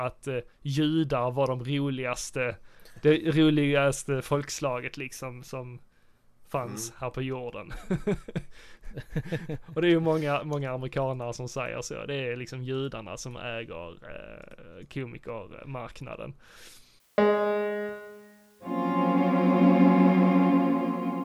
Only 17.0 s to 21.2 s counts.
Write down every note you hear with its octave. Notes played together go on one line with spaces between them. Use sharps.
G#3
F3 F#3 A#3 C4 C#4 F4